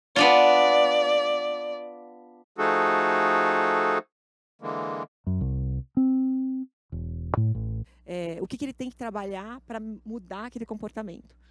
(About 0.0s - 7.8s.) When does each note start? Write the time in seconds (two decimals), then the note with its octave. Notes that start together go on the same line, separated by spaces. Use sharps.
0.16 B3 D4 F4 D5
2.58 F3 A3 D#4 F#4 G#4 A4
4.62 D3 E3 G#3 A#3
5.27 F#2
5.41 C2
5.97 C4
6.92 E1
7.37 A2
7.55 A1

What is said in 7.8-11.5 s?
é, o que, que ele tem que trabalhar para mudar aquele comportamento.